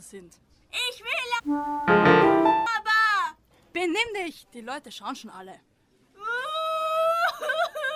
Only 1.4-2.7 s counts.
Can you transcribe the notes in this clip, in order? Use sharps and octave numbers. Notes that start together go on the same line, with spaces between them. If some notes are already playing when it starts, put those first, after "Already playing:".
D4
F3 G#3
D3 F3 A#4
E4 G4
A5